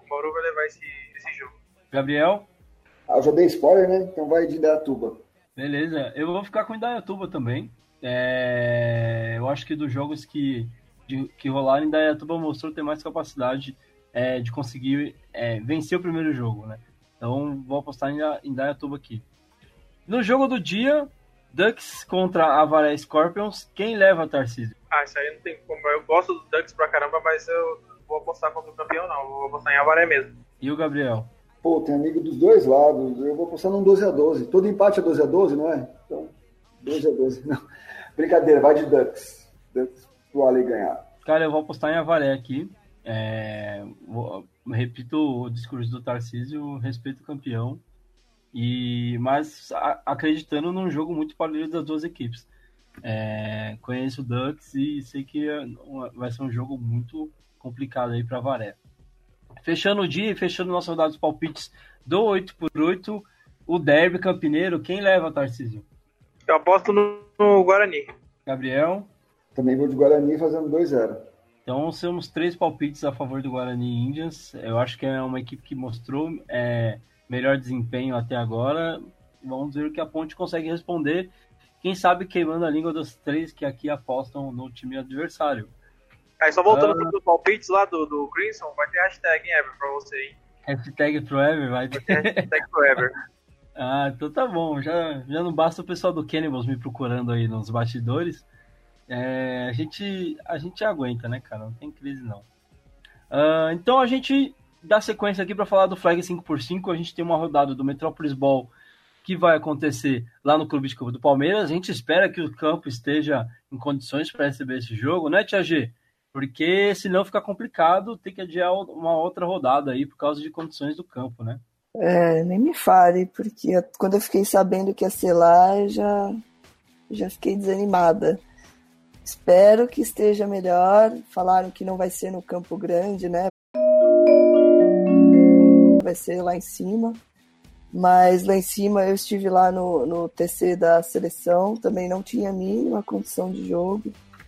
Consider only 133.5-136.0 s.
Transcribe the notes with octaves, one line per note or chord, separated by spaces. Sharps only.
B3 D#5
D4 F4
B3 D5
D4 F4
F#3
A3 C#4 F4
F#3 C5
A3 C#4 F4
B3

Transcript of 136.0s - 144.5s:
Vai ser lá em cima. Mas lá em cima eu estive lá no, no TC da seleção, também não tinha a mínima condição de jogo